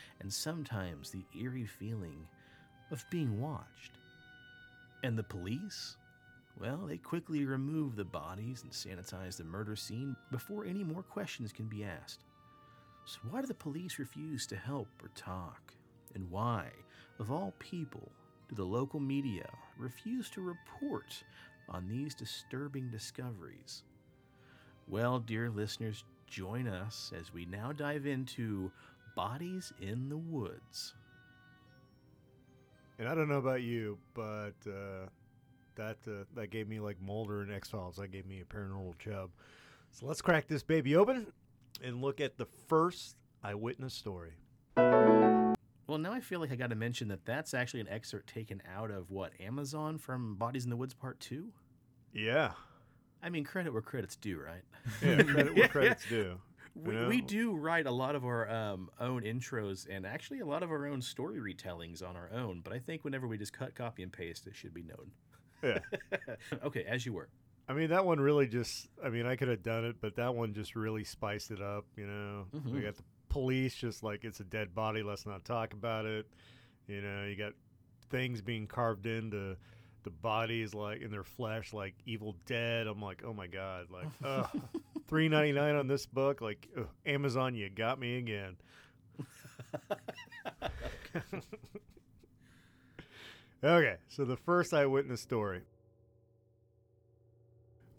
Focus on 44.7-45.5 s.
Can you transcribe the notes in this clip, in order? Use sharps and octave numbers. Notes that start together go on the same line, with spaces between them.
B2 B4 E5
A4 C#5
A3
E4 A4
A3 F#4